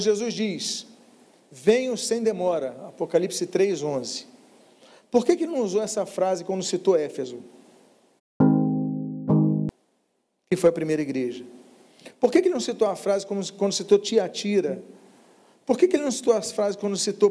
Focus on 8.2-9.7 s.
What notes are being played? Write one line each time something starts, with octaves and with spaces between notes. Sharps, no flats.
D#3 G#3 C4
D#3 G#3 C4